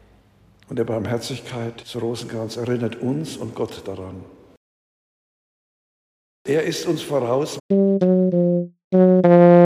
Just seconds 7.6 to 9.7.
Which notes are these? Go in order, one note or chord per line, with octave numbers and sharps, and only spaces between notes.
G3
F#3
F3
F#3
F3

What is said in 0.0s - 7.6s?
Und der Barmherzigkeit zu Rosenkranz erinnert uns und Gott daran. Er ist uns voraus,